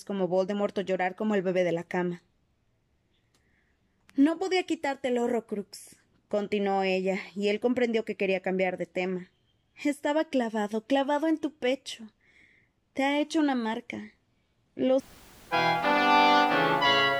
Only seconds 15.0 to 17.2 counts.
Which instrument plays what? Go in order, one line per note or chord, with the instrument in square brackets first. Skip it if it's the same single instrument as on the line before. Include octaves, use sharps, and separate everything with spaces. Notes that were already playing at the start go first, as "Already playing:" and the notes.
[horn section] B2 E3 B4 F5 G5 G#5
G3 B3 C4 D4
C#3 E3 F3 A3 C#4 D4
A2 C#3 C#5 F5 B5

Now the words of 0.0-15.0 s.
como Voldemort o llorar como el bebé de la cama. No podía quitarte el Horrocrux, continuó ella, y él comprendió que quería cambiar de tema. Estaba clavado, clavado en tu pecho. Te ha hecho una marca. Lo